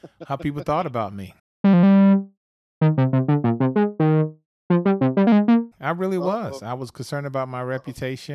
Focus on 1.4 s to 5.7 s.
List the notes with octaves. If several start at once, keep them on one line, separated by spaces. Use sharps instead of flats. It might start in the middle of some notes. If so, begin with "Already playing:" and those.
G3
F3
G3
D#3
C3
C3
D3
A#2
C3
G#3
D#3
F3
G3
C3
G3
A#3
G#3
A#3